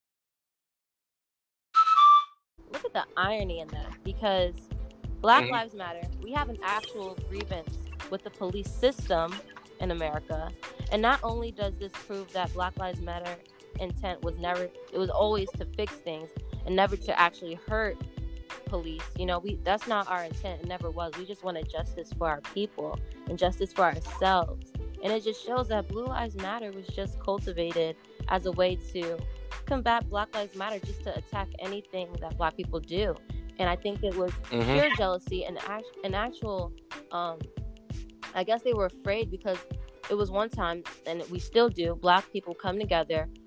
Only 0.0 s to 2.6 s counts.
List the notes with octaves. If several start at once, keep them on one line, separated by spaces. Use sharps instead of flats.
E6
E6
D6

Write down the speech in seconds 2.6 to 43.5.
look at the irony in that because Black Mhm. Lives Matter, we have an actual grievance with the police system in America. And not only does this prove that Black Lives Matter intent was never it was always to fix things and never to actually hurt police. You know, we that's not our intent. It never was. We just wanted justice for our people and justice for ourselves. And it just shows that Blue Lives Matter was just cultivated as a way to combat Black Lives Matter, just to attack anything that Black people do. And I think it was Mhm. pure jealousy and act- an actual um I guess they were afraid because it was one time and we still do black people come together